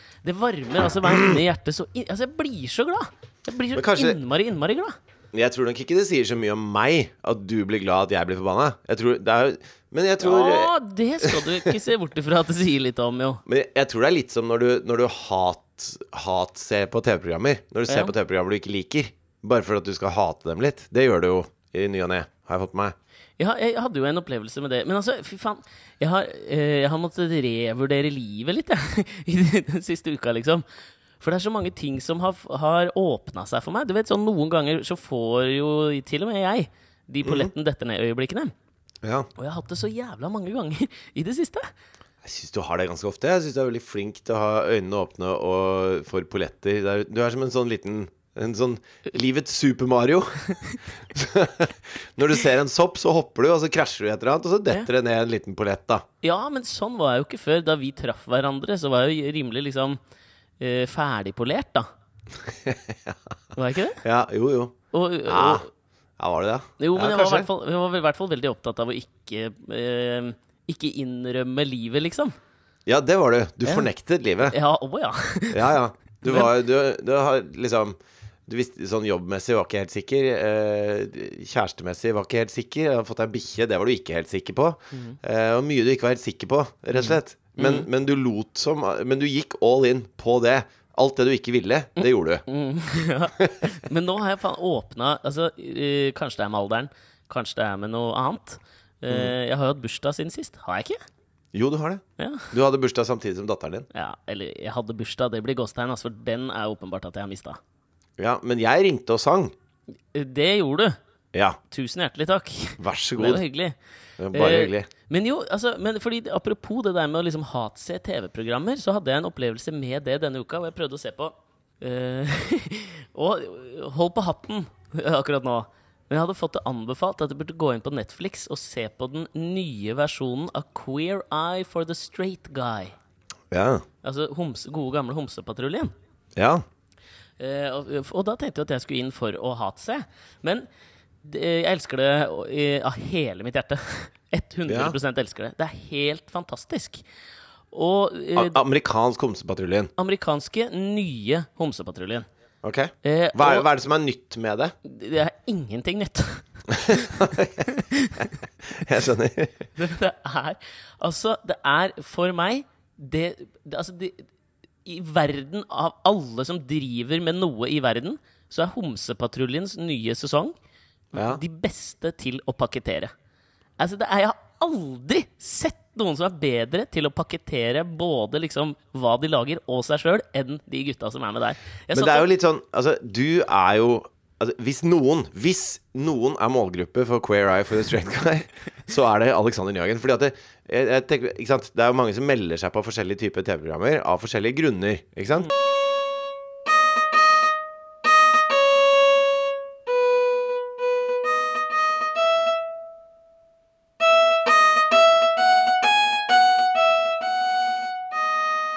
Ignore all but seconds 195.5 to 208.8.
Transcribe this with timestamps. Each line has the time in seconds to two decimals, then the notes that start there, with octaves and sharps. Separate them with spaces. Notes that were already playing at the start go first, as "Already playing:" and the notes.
Already playing: C#5
196.66 D#5
197.12 D#5
198.04 D#5
198.50 C#5
199.87 B4
200.79 B4
201.25 D#5
201.71 D#5
202.16 E5
204.00 E5
204.46 D#5
204.92 E5
205.37 F#5
205.82 G#5
206.29 F#5
206.75 E5
207.21 F#5
208.12 D#5